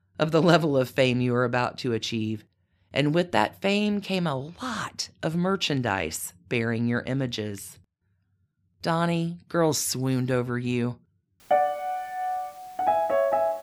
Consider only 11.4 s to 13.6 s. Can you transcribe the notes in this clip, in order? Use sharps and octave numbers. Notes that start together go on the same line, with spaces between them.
D5 F#5
F#5
E5 G#5
C#5 E5
E5 G#5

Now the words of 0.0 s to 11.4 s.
of the level of fame you were about to achieve. And with that fame came a lot of merchandise bearing your images. Donny, girls swooned over you.